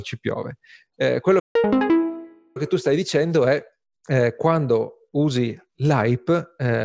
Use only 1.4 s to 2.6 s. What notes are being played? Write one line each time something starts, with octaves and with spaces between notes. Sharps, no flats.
A#4
G#3
C4
G#4
E4